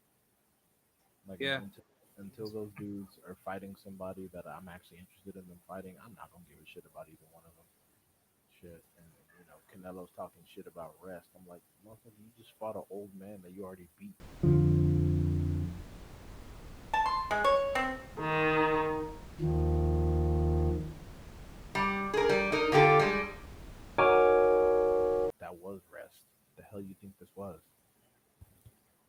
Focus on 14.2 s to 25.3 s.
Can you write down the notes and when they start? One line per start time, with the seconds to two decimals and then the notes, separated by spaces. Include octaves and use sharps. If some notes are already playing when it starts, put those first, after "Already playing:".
14.43 F2 D3 F3
16.94 A5
17.06 C6
17.31 G#3
17.44 C#5
17.75 C4
18.21 D#3
19.41 D#2 D#3 F3
21.75 G3
22.14 G#4 A#4
22.29 G3
22.52 D#4 A#4
22.72 D3 F4 G4 A4
22.99 G3 G#3
23.98 D#4 F#4 A#4 C#5 G#5 D6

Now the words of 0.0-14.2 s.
Like yeah. Until, until those dudes are fighting somebody that I'm actually interested in them fighting, I'm not gonna give a shit about either one of them. Shit, and you know, Canelo's talking shit about rest. I'm like, motherfucker, you just fought an old man that you already beat.